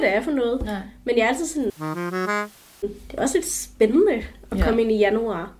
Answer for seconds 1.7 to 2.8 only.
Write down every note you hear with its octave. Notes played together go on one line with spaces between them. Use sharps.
D#3
F3
F#3
G#3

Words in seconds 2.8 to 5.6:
det er også lidt spændende at Ja. komme ind i januar.